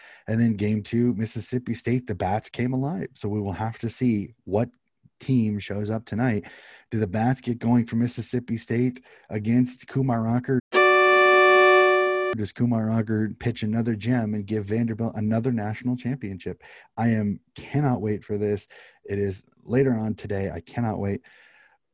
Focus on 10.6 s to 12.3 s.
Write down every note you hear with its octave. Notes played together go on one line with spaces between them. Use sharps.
F#4 D5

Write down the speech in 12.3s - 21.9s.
Does Kumar Rocker pitch another gem and give Vanderbilt another national championship? I am cannot wait for this. It is later on today. I cannot wait.